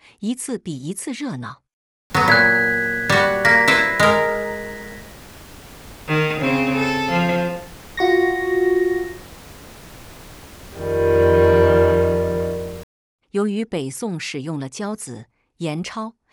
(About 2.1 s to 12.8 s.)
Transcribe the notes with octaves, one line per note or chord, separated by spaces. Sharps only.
F#3 B3
A#2 F#6 G#6 B6
G3 F#4
A#3 A#6 B6
E4 B4 C5
G#3 A#4
D#3
C#3 C4 C5
A4
F3
F4 F#4 C#6 A#6
F2 D#3 F3 G3